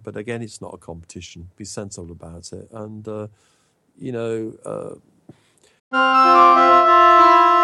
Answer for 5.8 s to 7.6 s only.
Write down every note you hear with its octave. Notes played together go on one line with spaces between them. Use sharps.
C4 F6
E6
F4
D6
F4 E5
F4
E4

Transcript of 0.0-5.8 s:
But again, it's not a competition. Be sensible about it, and uh, you know, uh,